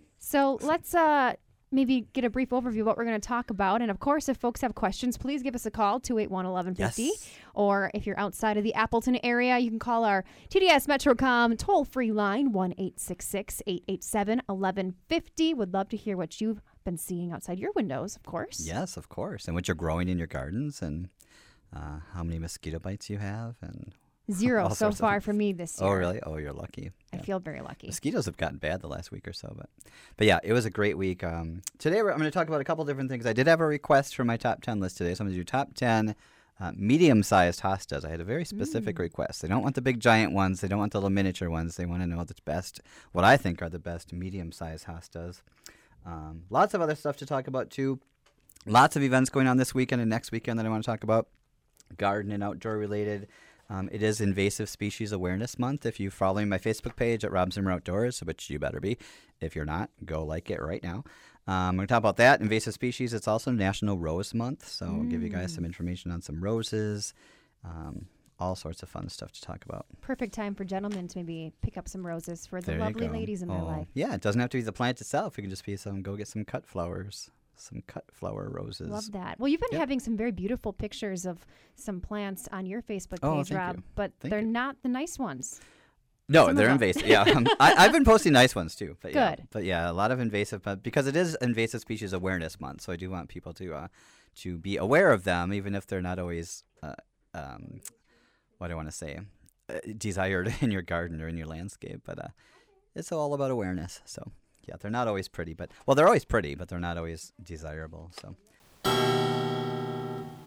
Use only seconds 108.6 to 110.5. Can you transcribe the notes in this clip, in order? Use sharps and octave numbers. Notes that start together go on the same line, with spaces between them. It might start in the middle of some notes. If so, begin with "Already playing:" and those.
D#2 B2 F3 E5 C#6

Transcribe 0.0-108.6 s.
So let's uh, maybe get a brief overview of what we're going to talk about. And of course, if folks have questions, please give us a call, 281 1150. Yes. Or if you're outside of the Appleton area, you can call our TDS Metrocom toll free line, 1 866 887 1150. Would love to hear what you've been seeing outside your windows, of course. Yes, of course. And what you're growing in your gardens and uh, how many mosquito bites you have and Zero so far for me this year. Oh, really? Oh, you're lucky. I Yeah. feel very lucky. Mosquitoes have gotten bad the last week or so, but but yeah, it was a great week. Um, today we're, I'm going to talk about a couple different things. I did have a request for my top ten list today, so I'm going to do top ten uh, medium-sized hostas. I had a very specific request. They don't want the big giant ones. They don't want the little miniature ones. They want to know the best, what I think are the best medium-sized hostas. Um, lots of other stuff to talk about too. Lots of events going on this weekend and next weekend that I want to talk about garden and outdoor related. Um, it is Invasive Species Awareness Month. If you're following my Facebook page at Rob Zimmer Outdoors, which you better be, if you're not, go like it right now. Um, we're going to talk about that. Invasive species. It's also National Rose Month, so I'll give you guys some information on some roses, um, all sorts of fun stuff to talk about. Perfect time for gentlemen to maybe pick up some roses for the There lovely ladies in their Oh, life. Yeah, it doesn't have to be the plant itself. It can just be some. Go get some cut flowers, some cut flower roses. Love that. Well, you've been Yep. having some very beautiful pictures of some plants on your Facebook Oh, page, thank Rob, you. but Thank they're you. not the nice ones. No, Some they're invasive. Yeah, um, I, I've been posting nice ones too. But Yeah, Good. but yeah, a lot of invasive, but because it is Invasive Species Awareness Month, so I do want people to uh, to be aware of them, even if they're not always, uh, um, what do I want to say, uh, desired in your garden or in your landscape. But uh, it's all about awareness. So yeah, they're not always pretty, but well, they're always pretty, but they're not always desirable. So,